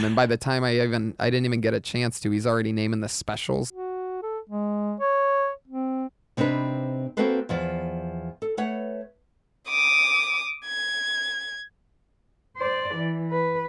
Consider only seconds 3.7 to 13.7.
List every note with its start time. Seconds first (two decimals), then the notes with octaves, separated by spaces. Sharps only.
3.72 F#4
4.22 A4
4.49 G#3
5.00 C#5
5.68 C4
6.37 C3 C4 D4 D#4 B4
7.17 A#3 C4 F#4 A4 B4 C5
7.49 E2 F3 D5
8.42 A4
8.57 A3 B4 C#5 F#5
9.69 D6 D#6
10.66 G#6
12.57 C5 D5
12.95 E3
13.31 B4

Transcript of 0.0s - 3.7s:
And by the time I even, I didn't even get a chance to. He's already naming the specials.